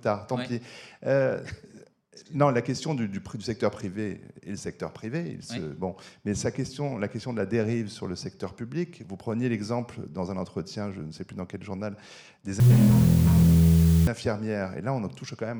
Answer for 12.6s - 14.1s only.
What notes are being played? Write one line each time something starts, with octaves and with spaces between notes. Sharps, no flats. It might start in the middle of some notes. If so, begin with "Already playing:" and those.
Already playing: B2
G#3 B3
E2
E2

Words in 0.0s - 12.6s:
tard. Tant pis. Euh, non, la question du, du, secteur privé et le secteur privé, bon, mais sa question, la question de la dérive sur le secteur public, vous preniez l'exemple dans un entretien, je ne sais plus dans quel journal, des